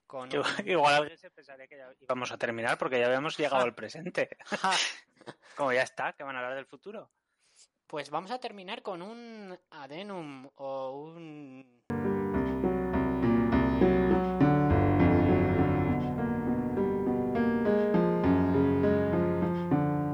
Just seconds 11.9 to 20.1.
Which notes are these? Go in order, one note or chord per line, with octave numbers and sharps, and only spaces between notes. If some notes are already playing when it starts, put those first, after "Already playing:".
Already playing: G2 D3 A#3
G3
C2
F#3
C2
A#2
C2
F#3
F#3
D3
G1
F2
F#3
D3
B2
A#3
B2
G3
B2
A#3
G#3
F3
F#2
C#3
G#3
F3
F3
D3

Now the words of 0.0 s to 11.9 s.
Con Yo- un- igual se pensaría que ya íbamos a terminar porque ya habíamos llegado al presente. Como ya está, que van a hablar del futuro. Pues vamos a terminar con un adenum o un...